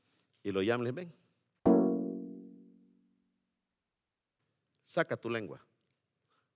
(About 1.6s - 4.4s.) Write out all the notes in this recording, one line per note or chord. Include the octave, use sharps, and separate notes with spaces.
F#3 A3 A#3 C#4 E4 F#4